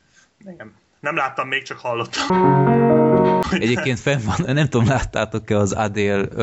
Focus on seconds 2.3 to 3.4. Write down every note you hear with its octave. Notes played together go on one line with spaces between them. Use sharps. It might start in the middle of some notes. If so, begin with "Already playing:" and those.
Already playing: F#3
C#3
A#3
D#4
F#3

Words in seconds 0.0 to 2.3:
igen, nem láttam még, csak hallottam.